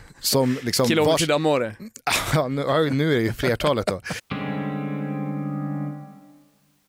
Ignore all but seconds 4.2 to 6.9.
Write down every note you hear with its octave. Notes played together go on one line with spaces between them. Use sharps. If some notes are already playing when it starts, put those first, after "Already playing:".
D3 G3 G#3 C4 C#4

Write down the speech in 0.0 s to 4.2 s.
som liksom Kilometer vars... d'amore. Ja, nu, nu är det ju flertalet då.